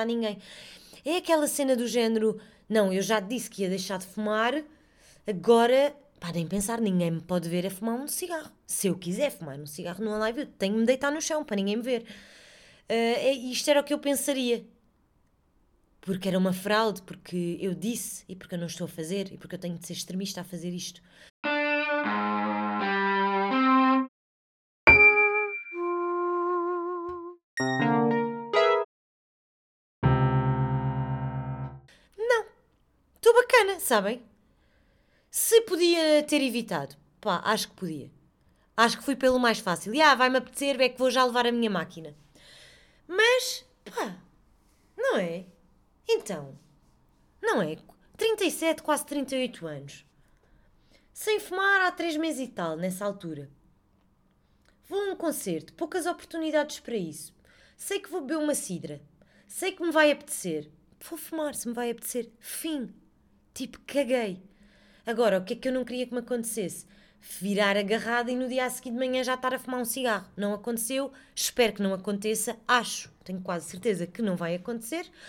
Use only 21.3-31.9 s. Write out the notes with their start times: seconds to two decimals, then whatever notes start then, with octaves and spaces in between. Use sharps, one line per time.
21.45 D4
22.05 G#2
22.81 G3
23.51 C4
24.87 G#4 D7
25.73 F4
27.57 C3 A#6
27.79 D3 A#3
28.11 A#4
28.53 G#4 A#4 B4 E5
30.03 C#2 C3